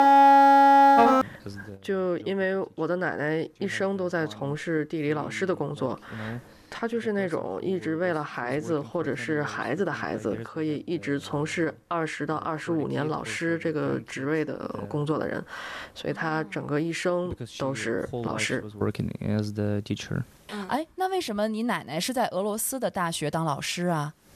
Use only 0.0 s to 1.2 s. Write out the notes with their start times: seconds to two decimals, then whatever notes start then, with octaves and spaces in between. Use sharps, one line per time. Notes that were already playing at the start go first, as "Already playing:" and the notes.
Already playing: C#4
0.97 A#3
1.05 C4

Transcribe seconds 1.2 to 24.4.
就因为我的奶奶一生都在从事地理老师的工作。他就是那种一直为了孩子，或者是孩子的孩子，可以一直从事二十到二十五年老师这个职位的工作的人，所以他整个一生都是老师。哎，那为什么你奶奶是在俄罗斯的大学当老师啊？